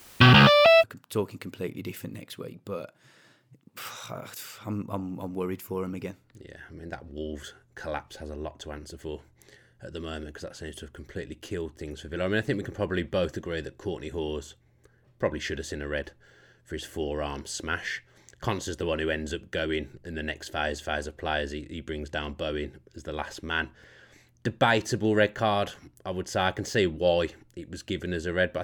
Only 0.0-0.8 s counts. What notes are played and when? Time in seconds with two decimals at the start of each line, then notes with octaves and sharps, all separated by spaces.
0.21 B2
0.34 C#2
0.47 D5
0.66 E5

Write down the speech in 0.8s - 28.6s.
talking completely different next week. But I'm, I'm I'm worried for them again. Yeah, I mean that Wolves collapse has a lot to answer for at the moment because that seems to have completely killed things for Villa. I mean, I think we can probably both agree that Kortney Hause probably should have seen a red for his forearm smash. Is the one who ends up going in the next phase, phase of players. He, he brings down Bowen as the last man debatable red card. I would say I can see why it was given as a red, but I